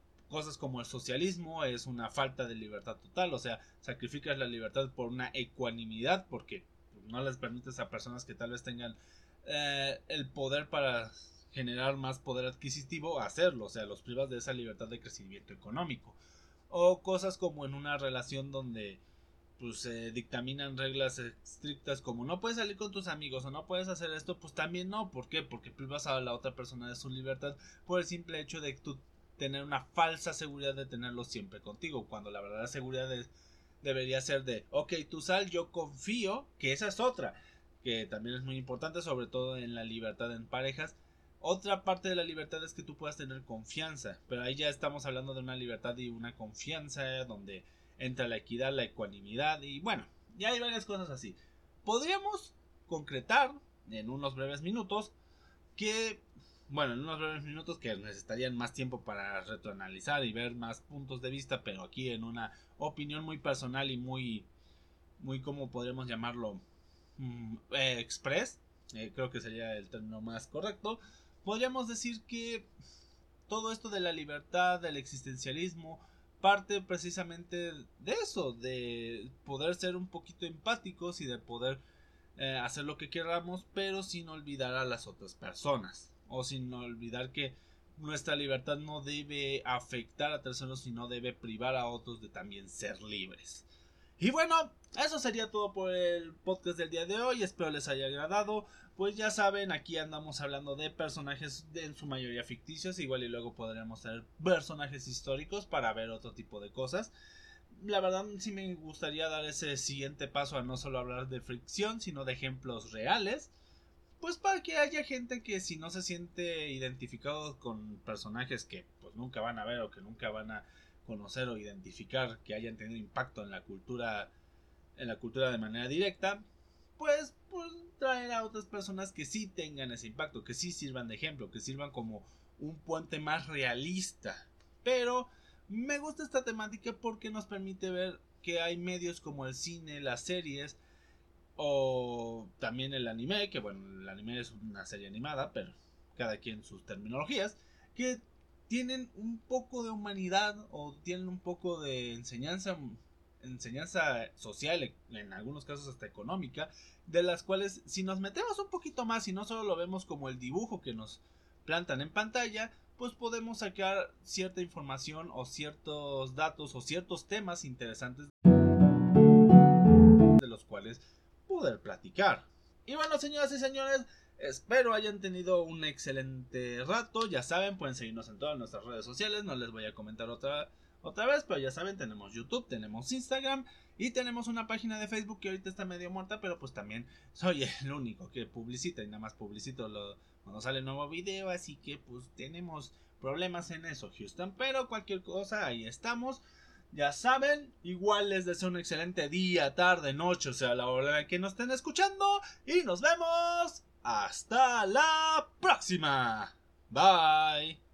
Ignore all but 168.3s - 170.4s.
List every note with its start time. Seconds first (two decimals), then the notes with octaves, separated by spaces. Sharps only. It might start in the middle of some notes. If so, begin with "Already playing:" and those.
168.44 F#2 D3 F#3 B3 E4
168.80 B2 F#3 D4
169.15 D3 A3 F#4
169.49 D3 F#3 B3 F#4
169.85 E2 D3 A3
170.19 D3 A3 E4